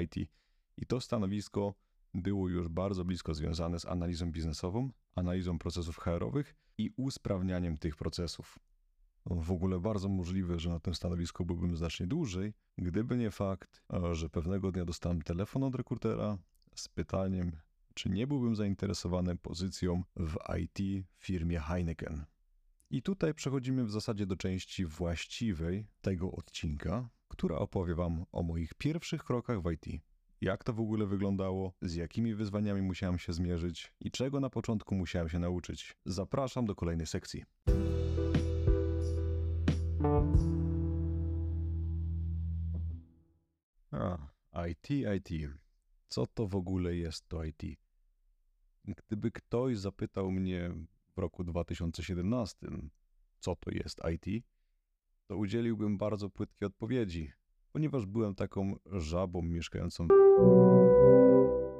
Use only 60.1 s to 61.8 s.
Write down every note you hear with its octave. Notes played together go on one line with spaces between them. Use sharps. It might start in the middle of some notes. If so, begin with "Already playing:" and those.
Already playing: G4
C2 B2 F#3 B4
C2 C3 G3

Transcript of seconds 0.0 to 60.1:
IT. I to stanowisko było już bardzo blisko związane z analizą biznesową, analizą procesów HR-owych i usprawnianiem tych procesów. W ogóle bardzo możliwe, że na tym stanowisku byłbym znacznie dłużej, gdyby nie fakt, że pewnego dnia dostałem telefon od rekrutera z pytaniem, czy nie byłbym zainteresowany pozycją w IT w firmie Heineken. I tutaj przechodzimy w zasadzie do części właściwej tego odcinka, która opowie Wam o moich pierwszych krokach w IT. Jak to w ogóle wyglądało, z jakimi wyzwaniami musiałem się zmierzyć i czego na początku musiałem się nauczyć. Zapraszam do kolejnej sekcji. A, IT, IT. Co to w ogóle jest to IT? Gdyby ktoś zapytał mnie w roku 2017, co to jest IT, to udzieliłbym bardzo płytkiej odpowiedzi, ponieważ byłem taką żabą mieszkającą